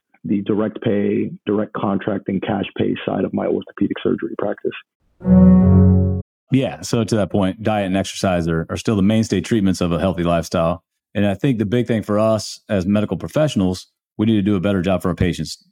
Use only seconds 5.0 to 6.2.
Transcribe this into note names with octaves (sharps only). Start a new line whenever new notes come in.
E2 B2 F#3
F#2 C#3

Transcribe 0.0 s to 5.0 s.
the direct pay, direct contracting, cash pay side of my orthopedic surgery practice.